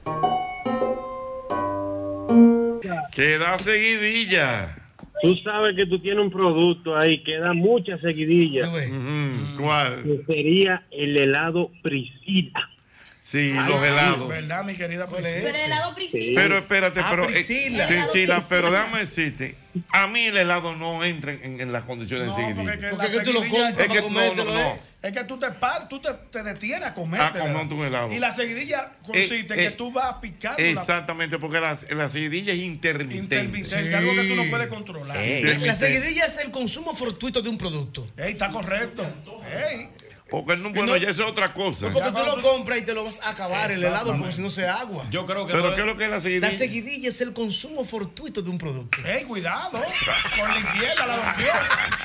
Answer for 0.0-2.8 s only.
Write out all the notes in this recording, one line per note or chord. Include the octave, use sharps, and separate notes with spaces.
D#3
F#5
C4
C5
G2
A#3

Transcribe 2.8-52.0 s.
Que da seguidilla. Tú sabes que tú tienes un producto ahí que da muchas seguidillas. ¿Cuál? Que sería el helado Priscila. Sí, Ay, los sí, helados. ¿Verdad, mi querida Pero el helado Priscila. Pero espérate, Ah, pero. eh, Priscila. sí, Helado sí, la- Priscila. pero déjame decirte. A mí el helado no entra en, en las condiciones de seguidilla. Porque Es que no, no, no. Es que tú te paras, tú te, te detienes a A comer. comerte un helado. Y la seguidilla consiste en Eh, que eh, tú vas picando la Exactamente, porque la, la seguidilla es intermitente. intermitente, algo que tú no puedes controlar. La seguidilla es el consumo fortuito de un producto. Ey, está correcto. Ey. Porque no, bueno, ya eso es otra cosa. No, porque tú lo compras y te lo vas a acabar el helado porque si no se agua. Yo creo que. Pero ¿qué es lo que es la seguidilla? La seguidilla es el consumo fortuito de un producto. Ey, cuidado. Con la izquierda, la izquierda.